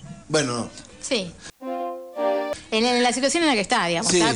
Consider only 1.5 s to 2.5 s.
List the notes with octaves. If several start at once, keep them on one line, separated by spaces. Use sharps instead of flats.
C4 F4
A#3 D4 G4 D5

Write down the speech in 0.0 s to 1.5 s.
bueno Sí,